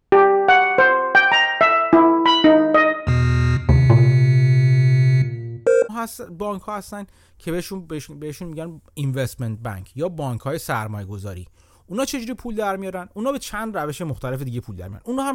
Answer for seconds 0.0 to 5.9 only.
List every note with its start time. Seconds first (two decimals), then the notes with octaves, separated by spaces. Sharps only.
0.12 G4
0.48 F#5
0.78 C5
1.15 G5
1.32 A#5
1.61 E5
1.93 E4
2.26 B5
2.44 D#4
2.74 D#5
3.07 E2 B2
3.69 D#2 C3
3.90 A#2
5.67 A#4 C5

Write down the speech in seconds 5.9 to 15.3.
هست بانک ها هستن که بهشون بهشون, میگن اینوستمنت بانک یا بانک های سرمایه گذاری اونا چجوری پول در میارن؟ اونا به چند روش مختلف دیگه پول در میارن. اونا هم